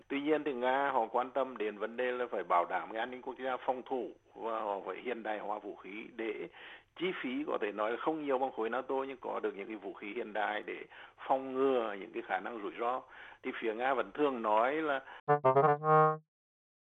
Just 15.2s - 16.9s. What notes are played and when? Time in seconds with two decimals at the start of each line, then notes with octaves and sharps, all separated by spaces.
15.29 D3
15.45 C3
15.55 C#3
15.62 D#3
15.67 D3
15.79 D#3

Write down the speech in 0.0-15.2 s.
Tuy nhiên thì Nga họ quan tâm đến vấn đề là phải bảo đảm cái an ninh quốc gia phòng thủ và họ phải hiện đại hóa vũ khí để chi phí có thể nói là không nhiều bằng khối NATO, nhưng có được những cái vũ khí hiện đại để phòng ngừa những cái khả năng rủi ro. Thì phía Nga vẫn thường nói là